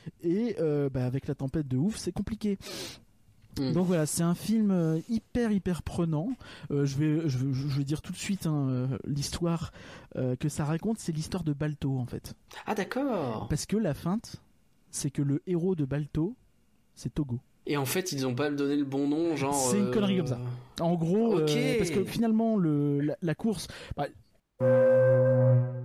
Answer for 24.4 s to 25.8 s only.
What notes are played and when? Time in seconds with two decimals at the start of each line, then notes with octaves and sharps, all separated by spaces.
24.60 B2 C5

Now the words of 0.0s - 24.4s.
et euh, bah, avec la tempête de ouf, c'est compliqué. Mm. Donc voilà, c'est un film hyper hyper prenant. Euh, je vais je, vais- je vais dire tout de suite hein, euh, l'histoire euh, que ça raconte, c'est l'histoire de Balto en fait. Ah d'accord. Parce que la feinte, c'est que le héros de Balto, c'est Togo. Et en fait, ils ont pas donné le bon nom, genre. C'est une euh, connerie comme ça. En gros, euh, parce que finalement le la, la course, bah,